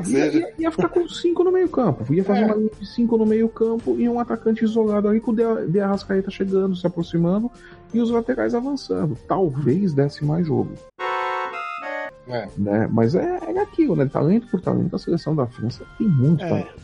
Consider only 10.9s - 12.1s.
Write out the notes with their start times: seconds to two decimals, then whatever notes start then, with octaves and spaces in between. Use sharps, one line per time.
10.99 F#4 A4 B4 C5 A#5 C#6
11.52 F5 D#6 E6
11.82 D4 C#5 D#5 F#5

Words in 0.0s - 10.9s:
Que ia, seja. ia- ia ficar com cinco no meio campo. Ia fazer É. uma linha de cinco no meio campo e um atacante isolado ali com o De, De Arrascaeta chegando, se aproximando e os laterais avançando. Talvez desse mais jogo.